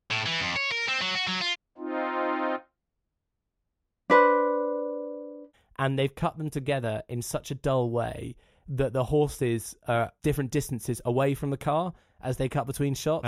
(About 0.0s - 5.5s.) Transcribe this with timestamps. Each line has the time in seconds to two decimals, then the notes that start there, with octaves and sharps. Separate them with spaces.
0.11 A2
0.26 E3
0.41 F2
0.56 C#5
0.72 A#4
0.89 C4
1.02 F#3
1.15 F#4
1.27 F#3
1.41 F4
1.78 C4 D#4 F4
4.10 D4 B4 C5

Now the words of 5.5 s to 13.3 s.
and they've cut them together in such a dull way that the horses are different distances away from the car as they cut between shots.